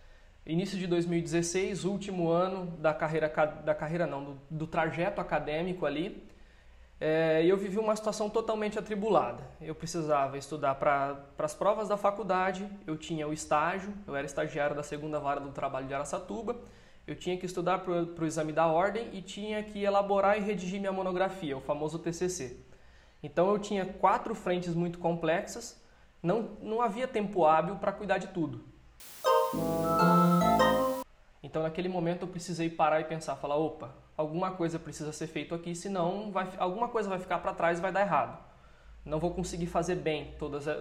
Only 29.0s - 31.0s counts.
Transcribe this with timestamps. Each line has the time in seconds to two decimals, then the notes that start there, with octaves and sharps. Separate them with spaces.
29.24 A#4 C5 D#5
29.53 G#1 E3
29.84 E6
29.99 F3 A4 F5
30.41 A1 E5 F5 A5
30.59 C4 C5 D#5 A#5 B5